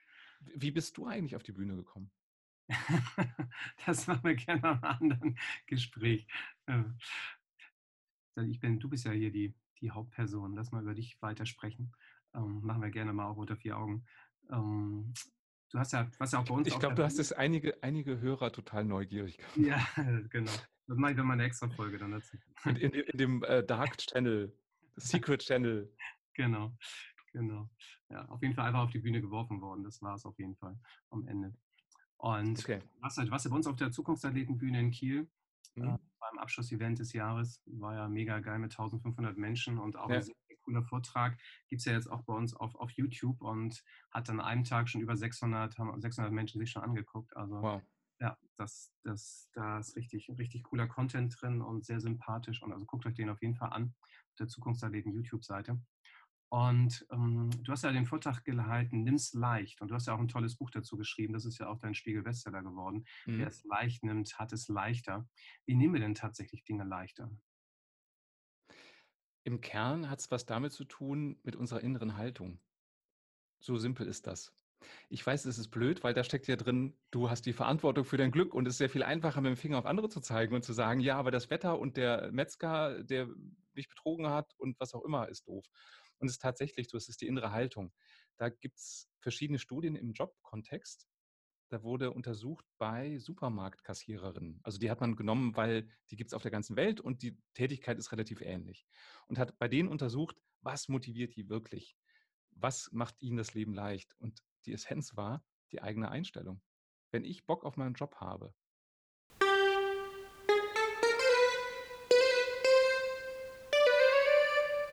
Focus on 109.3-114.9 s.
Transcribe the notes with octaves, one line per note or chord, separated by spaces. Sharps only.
G4
G#4
A4
A#4
C5
B4
B4
C5
B4
C5
D5
B4
C5
C#5
D5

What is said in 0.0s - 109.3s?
Wie bist du eigentlich auf die Bühne gekommen? Das machen wir gerne im anderen Gespräch. Äh, ich bin du bist ja hier die die Hauptperson. Lass mal über dich weitersprechen. Ähm, machen wir gerne mal auch unter vier Augen. Ähm, du hast ja warst ja auch bei uns Ich glaube, du hast es einige einige Hörer total neugierig gemacht. Ja, genau. Das mache ich dann mal 'ne extra Folge dann dazu. In in in dem, äh, Dark Channel, Secret Channel. Genau, genau. Ja, auf jeden Fall einfach auf die Bühne geworfen worden. Das war es auf jeden Fall am Ende. Und Okay. warst halt ja bei uns auf der Zukunftsathletenbühne in Kiel, äh, Mhm. beim Abschlussevent des Jahres. War ja mega geil mit 1.500 Menschen und auch ein Ja. sehr, sehr cooler Vortrag. Gibt es ja jetzt auch bei uns auf, auf YouTube und hat an einem Tag schon über 600, haben 600 Menschen sich schon angeguckt. Also Wow. Ja, das, das, da ist richtig, richtig cooler Content drin und sehr sympathisch. Und also guckt euch den auf jeden Fall an auf der Zukunftserleben YouTube-Seite. Und ähm, du hast ja den Vortrag gehalten, nimm's leicht. Und du hast ja auch ein tolles Buch dazu geschrieben. Das ist ja auch dein Spiegel-Bestseller geworden. Mhm. Wer es leicht nimmt, hat es leichter. Wie nehmen wir denn tatsächlich Dinge leichter? Im Kern hat es was damit zu tun mit unserer inneren Haltung. So simpel ist das. Ich weiß, es ist blöd, weil da steckt ja drin, du hast die Verantwortung für dein Glück und es ist sehr viel einfacher, mit dem Finger auf andere zu zeigen und zu sagen, ja, aber das Wetter und der Metzger, der mich betrogen hat und was auch immer, ist doof. Und es ist tatsächlich so, es ist die innere Haltung. Da gibt es verschiedene Studien im Jobkontext. Da wurde untersucht bei Supermarktkassiererinnen. Also die hat man genommen, weil die gibt es auf der ganzen Welt und die Tätigkeit ist relativ ähnlich. Und hat bei denen untersucht, was motiviert die wirklich? Was macht ihnen das Leben leicht? Und die Essenz war die eigene Einstellung. Wenn ich Bock auf meinen Job habe,